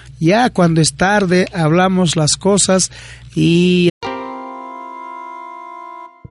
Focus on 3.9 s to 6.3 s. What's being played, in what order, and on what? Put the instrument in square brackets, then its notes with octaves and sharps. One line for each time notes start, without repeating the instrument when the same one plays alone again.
[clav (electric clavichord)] C4 G4 A#4 [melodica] E4 F4 F5